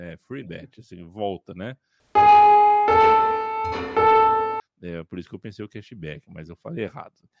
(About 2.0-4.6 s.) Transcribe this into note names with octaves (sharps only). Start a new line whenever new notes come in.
G#4
A4
A4